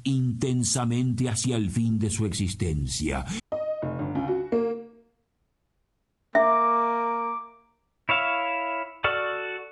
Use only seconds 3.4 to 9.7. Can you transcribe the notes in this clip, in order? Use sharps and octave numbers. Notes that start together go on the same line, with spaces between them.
D#5
F1
G1
C#2
F#4
A#3
A#3 E5 D6
E4 C#5 E5 F5
F#4 A4 D5 C#6 F6